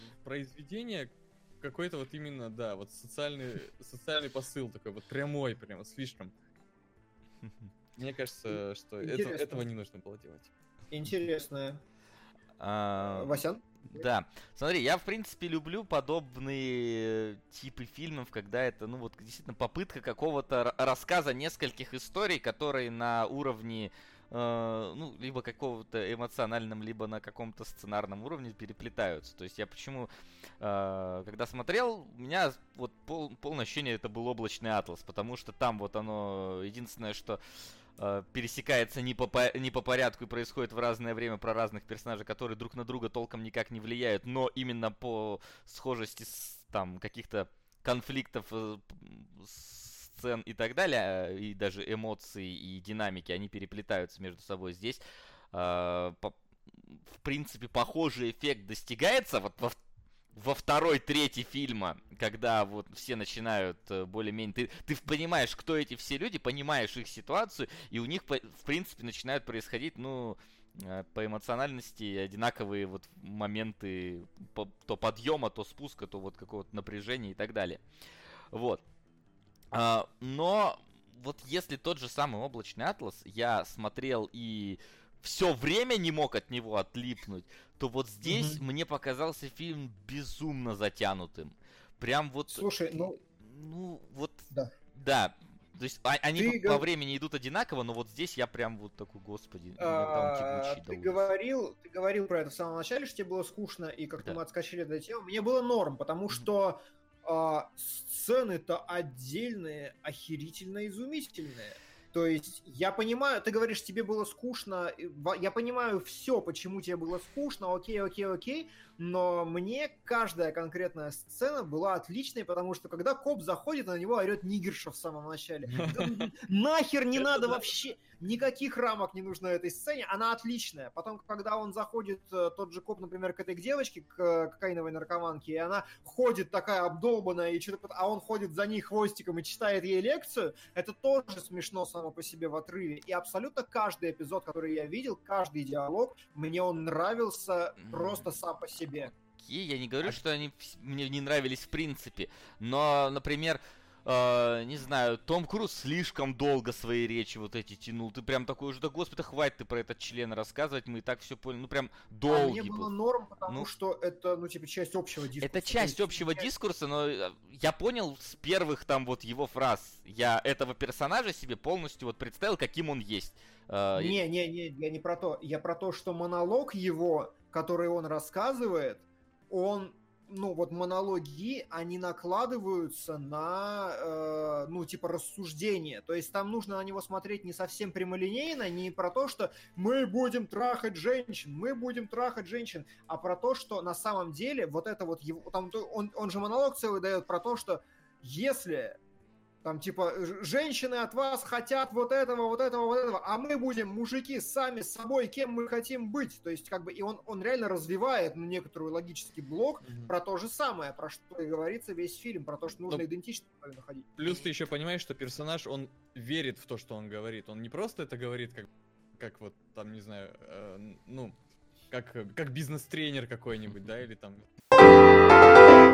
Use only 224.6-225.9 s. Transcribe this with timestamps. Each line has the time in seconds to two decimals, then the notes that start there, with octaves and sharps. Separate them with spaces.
224.72 C5
224.78 F2 D3 A3 G4 B4
225.30 F4 A4
225.42 F4 A4
225.55 G4 B4
225.68 C4 E4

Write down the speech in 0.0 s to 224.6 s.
произведения какой-то вот именно, да, вот социальный, социальный посыл такой, вот прямой, прямо слишком. Мне кажется, что это, этого не нужно было делать. Интересно. А... Васян? Да. Смотри, я в принципе люблю подобные типы фильмов, когда это, ну вот, действительно попытка какого-то рассказа нескольких историй, которые на уровне Uh, ну, либо какого-то эмоциональном, либо на каком-то сценарном уровне переплетаются. То есть я почему, uh, когда смотрел, у меня вот пол, полное ощущение, это был облачный атлас, потому что там вот оно, единственное, что Э, пересекается не по, не по порядку и происходит в разное время про разных персонажей, которые друг на друга толком никак не влияют, но именно по схожести с, там каких-то конфликтов, э, сцен и так далее, э, и даже эмоции и динамики, они переплетаются между собой. Здесь, э, по, в принципе, похожий эффект достигается вот во во второй трети фильма, когда вот все начинают э, более-менее... Ты, ты понимаешь, кто эти все люди, понимаешь их ситуацию, и у них, в принципе, начинают происходить, ну, э, по эмоциональности одинаковые вот моменты то подъема, то спуска, то вот какого-то напряжения и так далее. Вот. А, но вот если тот же самый облачный атлас я смотрел и все время не мог от него отлипнуть, то вот здесь угу. мне показался фильм безумно затянутым. Прям вот... Слушай, ну... Ну, вот... Да. Да, то есть а, они ты по, гов... времени идут одинаково, но вот здесь я прям вот такой, господи, а, Ты говорил, ты говорил про это в самом начале, что тебе было скучно, и как-то да. мы отскочили до темы. Мне было норм, потому что а, сцены-то отдельные, охерительно изумительные. То есть я понимаю, ты говоришь, тебе было скучно, я понимаю все, почему тебе было скучно, окей, окей, окей, но мне каждая конкретная сцена была отличной, потому что когда коп заходит, на него орет нигерша в самом начале. Нахер не надо вообще, никаких рамок не нужно этой сцене, она отличная. Потом, когда он заходит, э, тот же коп, например, к этой девочке, к э, кокаиновой наркоманке, и она ходит такая обдолбанная, и что-то, а он ходит за ней хвостиком и читает ей лекцию, это тоже смешно само по себе в отрыве. И абсолютно каждый эпизод, который я видел, каждый диалог, мне он нравился просто сам по себе. Я не говорю, а... что они мне не нравились в принципе, но, например, э, не знаю, Том Круз слишком долго свои речи вот эти тянул. Ты прям такой уже, да господи, хватит ты про этот член рассказывать, мы и так все поняли. Ну прям долгий а мне было норм, потому ну, что это, ну, типа, часть общего дискурса. Это часть общего дискурса, но э, я понял с первых там вот его фраз. Я этого персонажа себе полностью вот представил, каким он есть. Э, не, не, не, я не про то. Я про то, что монолог его, который он рассказывает, он ну, вот монологи, они накладываются на, э, ну, типа, рассуждение. То есть там нужно на него смотреть не совсем прямолинейно, не про то, что мы будем трахать женщин, мы будем трахать женщин, а про то, что на самом деле вот это вот его, там, он, он же монолог целый дает про то, что если там типа женщины от вас хотят вот этого, вот этого, вот этого, а мы будем мужики сами с собой, кем мы хотим быть. То есть как бы и он, он реально развивает ну, некоторый логический блок mm-hmm. про то же самое, про что и говорится весь фильм, про то, что нужно Но... идентичность находить. Плюс ты еще понимаешь, что персонаж, он верит в то, что он говорит. Он не просто это говорит, как, как вот там, не знаю, э, ну, как, как бизнес-тренер какой-нибудь, да, или там,